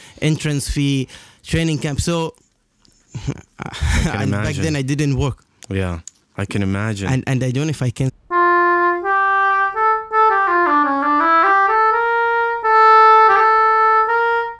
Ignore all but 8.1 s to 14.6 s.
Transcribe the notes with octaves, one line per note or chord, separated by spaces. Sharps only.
F4
G4
A4
A4
G4
F4
D4
C#4
D4
E4
G4
A4
A#4
A4
G4
A4
A#4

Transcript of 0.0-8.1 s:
entrance fee, training camp. So back then I didn't work. Yeah, I can imagine. And and I don't know if I can